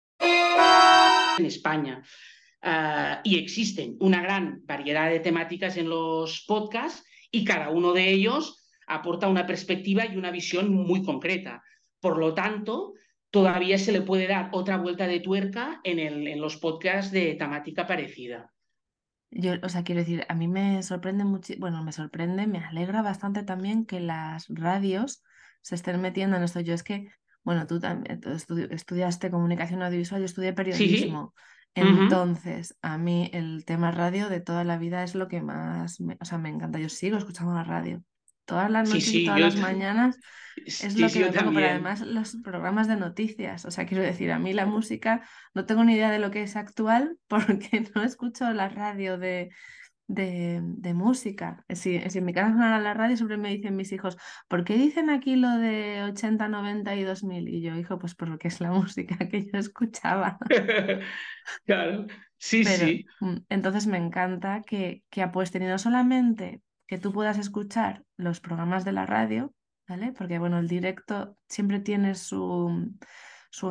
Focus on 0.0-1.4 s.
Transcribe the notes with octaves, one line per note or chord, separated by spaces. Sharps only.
F4 D#6
E4 F#4 A#5 E6 G6